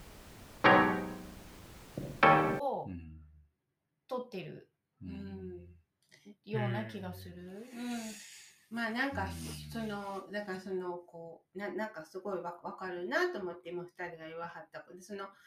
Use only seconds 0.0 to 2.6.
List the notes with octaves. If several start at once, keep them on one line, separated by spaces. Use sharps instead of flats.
G#2 B2 F#3 G4 C#5 A#5
D#2 G3 C#4 A4 G5